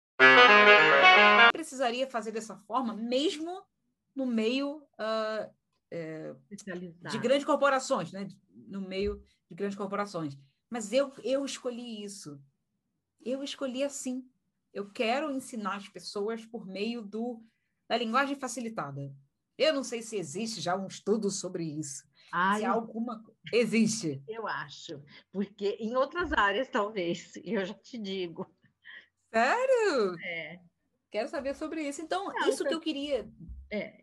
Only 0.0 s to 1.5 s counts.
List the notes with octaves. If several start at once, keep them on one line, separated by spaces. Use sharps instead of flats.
C3
B3
G#3
G#3
D#3
C#3
F#4
G#3
A#3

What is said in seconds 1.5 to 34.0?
precisaria fazer dessa forma, mesmo no meio uh, é, de grandes corporações, né? no meio de grandes corporações. Mas eu, eu escolhi isso. Eu escolhi assim. Eu quero ensinar as pessoas por meio do, da linguagem facilitada. Eu não sei se existe já um estudo sobre isso. Ah, se alguma existe. Eu acho, porque em outras áreas talvez, eu já te digo. Sério? É. Quero saber sobre isso. Então, não, isso que eu queria. É,